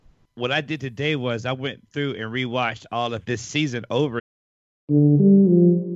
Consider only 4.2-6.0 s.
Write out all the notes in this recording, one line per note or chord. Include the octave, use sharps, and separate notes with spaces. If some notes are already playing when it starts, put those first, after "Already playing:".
D3
G3
F3